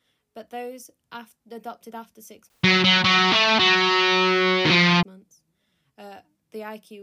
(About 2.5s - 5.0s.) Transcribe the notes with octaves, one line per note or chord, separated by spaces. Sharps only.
F#3
F#3
F#3
A3
F#3
D#3
F3